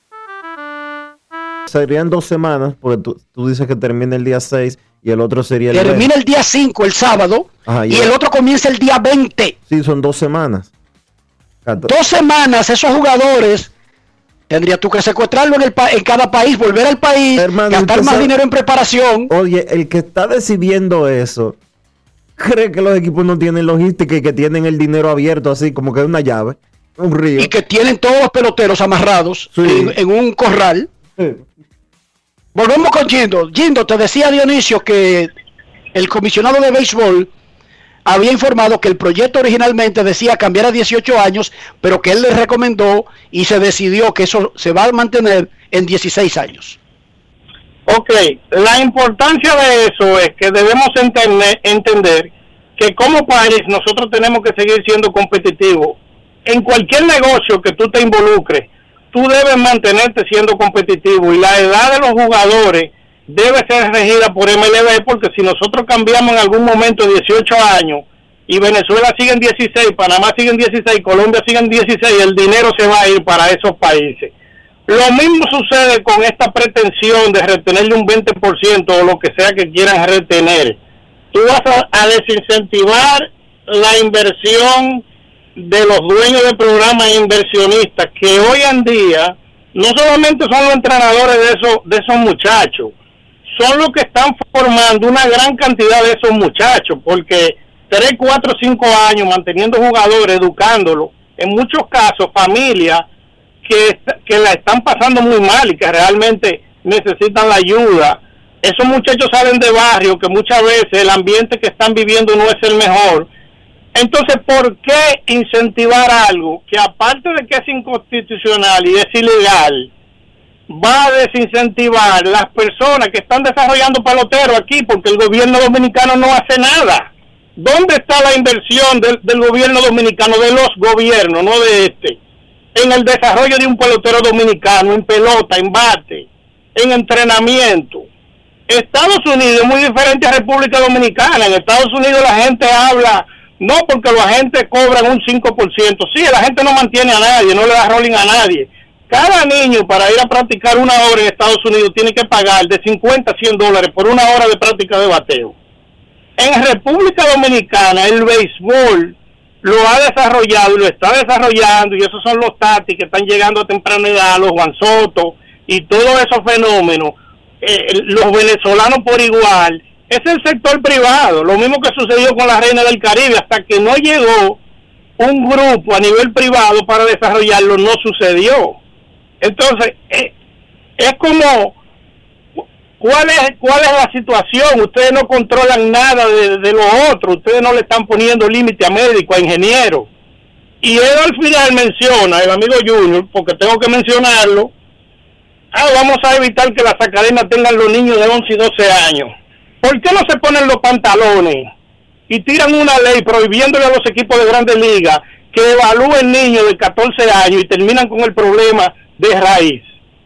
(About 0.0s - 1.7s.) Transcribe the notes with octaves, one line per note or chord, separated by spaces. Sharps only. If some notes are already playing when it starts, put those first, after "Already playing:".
A4
G4
E4
D4
E4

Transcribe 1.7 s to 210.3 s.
serían dos semanas, porque tú, tú dices que termina el día 6 y el otro sería el Termina 20. el día 5, el sábado, Ajá, y y- el otro comienza el día 20. Sí, son dos semanas. Cato- Dos semanas esos jugadores tendrías tú que secuestrarlo en, el pa- en cada país, volver al país, Hermano, gastar más sabe- dinero en preparación. Oye, el que está decidiendo eso, cree que los equipos no tienen logística y que tienen el dinero abierto así, como que es una llave, un río. y que tienen todos los peloteros amarrados Sí. en, en un corral. Sí. Volvemos con Gindo. Gindo, te decía Dionisio que el comisionado de béisbol había informado que el proyecto originalmente decía cambiar a 18 años, pero que él le recomendó y se decidió que eso se va a mantener en 16 años. Ok, la importancia de eso es que debemos entender, que como país nosotros tenemos que seguir siendo competitivos. En cualquier negocio que tú te involucres, tú debes mantenerte siendo competitivo y la edad de los jugadores debe ser regida por MLB porque si nosotros cambiamos en algún momento 18 años y Venezuela sigue en 16, Panamá sigue en 16, Colombia sigue en 16, el dinero se va a ir para esos países. Lo mismo sucede con esta pretensión de retenerle un 20% o lo que sea que quieran retener. Tú vas a, desincentivar la inversión de los dueños de programas e inversionistas que hoy en día no solamente son los entrenadores de esos, de esos muchachos, son los que están formando una gran cantidad de esos muchachos, porque 3, 4, 5 años manteniendo jugadores, educándolos, en muchos casos familias que, que la están pasando muy mal y que realmente necesitan la ayuda. Esos muchachos salen de barrio que muchas veces el ambiente que están viviendo no es el mejor. Entonces, ¿por qué incentivar algo que aparte de que es inconstitucional y es ilegal, va a desincentivar las personas que están desarrollando pelotero aquí porque el gobierno dominicano no hace nada? ¿Dónde está la inversión del, del gobierno dominicano, de los gobiernos, no de este? En el desarrollo de un pelotero dominicano, en pelota, en bate, en entrenamiento. Estados Unidos es muy diferente a República Dominicana. En Estados Unidos la gente habla, no porque los agentes cobran un 5%. Sí, la gente no mantiene a nadie, no le da rolling a nadie. Cada niño para ir a practicar una hora en Estados Unidos tiene que pagar de 50 a 100 dólares por una hora de práctica de bateo. En República Dominicana el béisbol lo ha desarrollado y lo está desarrollando y esos son los Tati que están llegando a temprana edad, los Juan Soto y todos esos fenómenos, eh, los venezolanos por igual, es el sector privado, lo mismo que sucedió con la Reina del Caribe, hasta que no llegó un grupo a nivel privado para desarrollarlo, no sucedió. Entonces, eh, es como ¿Cuál es, ¿Cuál es la situación? Ustedes no controlan nada de, de lo otro, ustedes no le están poniendo límite a médico, a ingeniero. Y él al final menciona, el amigo Junior, porque tengo que mencionarlo, ah, vamos a evitar que las academias tengan los niños de 11 y 12 años. ¿Por qué no se ponen los pantalones y tiran una ley prohibiéndole a los equipos de grandes ligas que evalúen niños de 14 años y terminan con el problema de raíz?